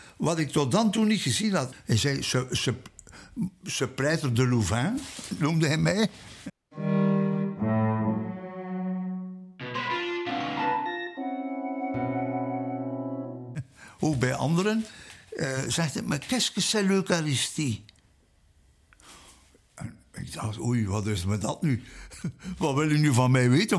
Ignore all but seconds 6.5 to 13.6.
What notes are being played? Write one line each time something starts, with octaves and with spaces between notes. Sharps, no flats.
D#3 G3
A2
F#3
B2
G#3 F#4 C5 B5 C6
D4 F4
B1 C4 D4 F5 F#5
D2 C#6
B4 A5 A#5
F4 A5 A#6
C4 C#4 E4 F#5
B2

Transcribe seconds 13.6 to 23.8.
ook bij anderen. Uh, zegt hij, maar qu'est-ce que c'est l'Eucharistie? Ik dacht, oei, wat is met dat nu? wat wil u nu van mij weten?